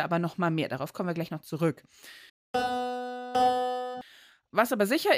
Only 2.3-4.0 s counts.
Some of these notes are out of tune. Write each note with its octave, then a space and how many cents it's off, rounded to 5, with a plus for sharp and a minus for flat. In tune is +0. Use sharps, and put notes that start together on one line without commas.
B3 +10
B3 +25